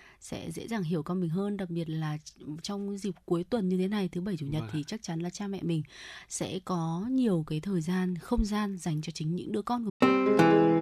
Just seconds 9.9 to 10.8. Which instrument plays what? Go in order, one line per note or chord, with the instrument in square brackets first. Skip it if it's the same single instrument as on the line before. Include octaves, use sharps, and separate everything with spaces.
[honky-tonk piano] G3 [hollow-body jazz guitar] C4
[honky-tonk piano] G#3
[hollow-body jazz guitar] E3
[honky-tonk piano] G#3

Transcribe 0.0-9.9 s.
sẽ dễ dàng hiểu con mình hơn. Đặc biệt là trong dịp cuối tuần như thế này thứ bảy chủ nhật thì vâng chắc chắn là cha mẹ mình sẽ có nhiều cái thời gian không gian dành cho chính những đứa con của